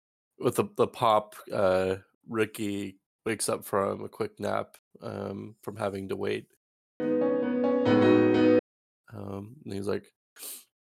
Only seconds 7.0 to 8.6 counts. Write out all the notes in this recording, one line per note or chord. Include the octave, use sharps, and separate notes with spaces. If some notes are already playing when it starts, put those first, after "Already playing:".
Already playing: D#3 G#3 B3 D#4
C#4
B3
C#4
A2 G#3 B3 D#4
D#4 F#4
B3 D#4